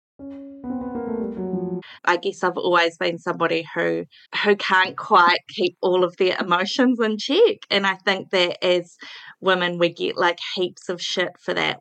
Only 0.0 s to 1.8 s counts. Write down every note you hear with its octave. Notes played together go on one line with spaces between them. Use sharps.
C#4
B3
C4
B3
A#3
A3
G3
F#3
F3